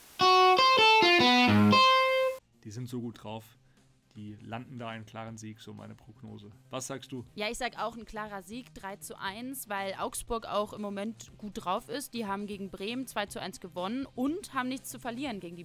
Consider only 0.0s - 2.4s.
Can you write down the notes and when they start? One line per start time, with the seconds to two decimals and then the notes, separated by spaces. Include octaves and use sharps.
0.21 F#4
0.59 C5
0.78 A4
1.02 F4
1.20 B3
1.48 G#2
1.72 C5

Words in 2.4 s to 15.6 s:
die sind so gut drauf die landen da einen klaren Sieg, so meine Prognose. Was sagst du? Ja, ich sage auch ein klarer Sieg, 3 zu 1, weil Augsburg auch im Moment gut drauf ist. Die haben gegen Bremen 2 zu 1 gewonnen und haben nichts zu verlieren gegen die